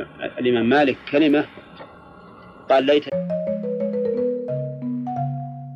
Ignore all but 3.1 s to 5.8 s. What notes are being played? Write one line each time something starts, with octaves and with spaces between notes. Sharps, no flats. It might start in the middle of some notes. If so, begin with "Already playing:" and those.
F3 C#5
D#5
G#3 C#5
B4
G#3 C#5
B4
A#4
B3 B4
C#3 D#5
B3
F#5
C#3 F5